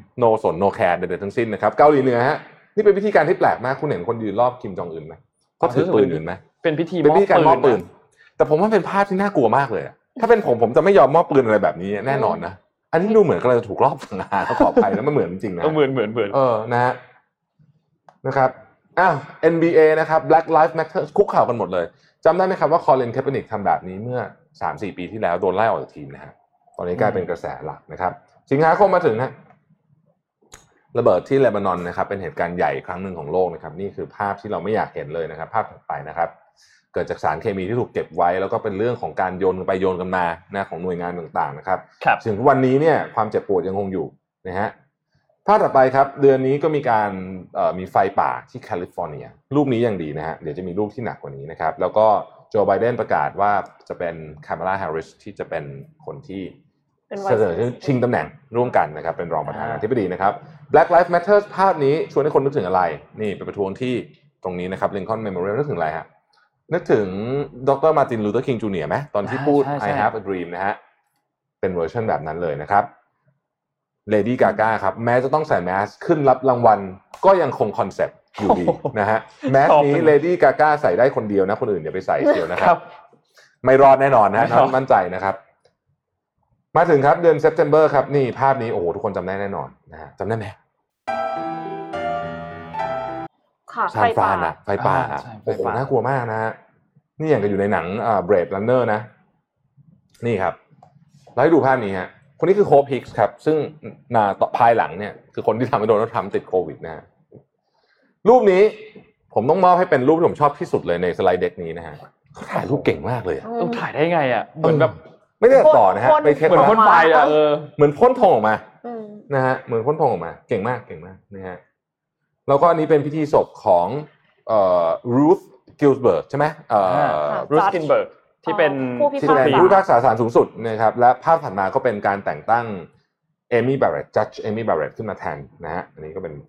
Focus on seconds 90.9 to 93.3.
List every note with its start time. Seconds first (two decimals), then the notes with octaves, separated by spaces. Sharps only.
91.08 A#3 E5 G5
91.36 E3
91.65 G3
91.93 E2 D5 F5
92.22 E2
92.51 E2
92.74 A5
92.79 C2 E5 G5
93.08 E3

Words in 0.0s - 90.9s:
no สน no care ใดๆทั้งสิ้นนะครับเกาหลีเหนือฮะ นี่เป็นวิธีการที่แปลกมากคุณเห็นคนยืนรอบคิมจองอึนไหมเขาถือปืนอยู่ไหมเป็นพิธีเป็นวิธีการมอบปืนะแต่ผมว่าเป็นภาพที่น่ากลัวมากเลยอะถ้าเป็นผมผมจะไม่ยอมมอบปืนอะไรแบบนี้แน่นอนนะอันนี้ดูเหมือนกำลังจะถูกรอบสังหารขออภัยแล้วมันเหมือนจริงนะเออเหมือนเหมือนเหมือนเออนะฮะนะครับอ้าว NBA นะครับ Black Lives Matter คุกเข่ากันหมดเลย จำได้ไหมครับว่าคอลิน k คป e นิกทำแบบนี้เมื่อ 3-4 ปีที่แล้วโดนไล่ออกจากทีมนะฮะ ตอนนี้กลายเป็นกระแสหลักนะครับสิงหาคมมาถึงฮะระเบิดที่เลบานอนนะครับ เป็นเหตุการณ์ใหญ่ครั้งหนึ่งของโลกนะครับ นี่คือภาพที่เราไม่อยากเห็นเลยนะครับ ภาพถัดไปนะครับเกิดจากสารเคมีที่ถูกเก็บไว้ แล้วก็เป็นเรื่องของการโยนกันไปโยนกันมานะของหน่วยงานต่างๆนะครับครับถึงวันนี้เนี่ยความเจ็บปวดยังคงอยู่นะฮะภาพต่อไปครับ เดือนนี้ก็มีการเอ่อมีไฟป่าที่แคลิฟอร์เนียลูกนี้ยังดีนะฮะเดี๋ยวจะมีลูกที่หนักกว่านี้นะครับ แล้วก็โจไบเดนประกาศว่าจะเป็นคามาลาแฮร์ริสที่จะเป็นคนที่เป็นเสนอชิงตำแหน่งร่วมกันนะครับเป็นรองประธานาธิบดีนะครับ Black Lives Matter ภาพนี้ชวนให้คนนึกถึงอะไร นี่เป็นประท้วงที่ ตรงนี้นะครับ Lincoln Memorial นึกถึงอะไรฮะ นึกถึง ดรมาร์ตินลูเทอร์คิงจูเนียร์ไหมตอนที่พูดใช่ใช่ I have a dream นะฮะ เป็นเวอร์ชันแบบนั้นเลยนะครับ Lady Gaga ครับ แม้จะต้องใส่แมสขึ้นรับรางวัล ก็ยังคงคอนเซ็ปต์อยู่ดีนะฮะ แมสนี้ Lady Gaga ใส่ได้คนเดียวนะ คนอื่นอย่าไปใส่เชียวนะคครัรับบ ไม่รอดแน่นอนนะฮะไม่รอดมั่นใจนะครับ มาถึงครับเดือน September ครับนี่ภาพนี้โอ้โหทุกคนจำได้แน่นอนนะฮะจำได้ไหม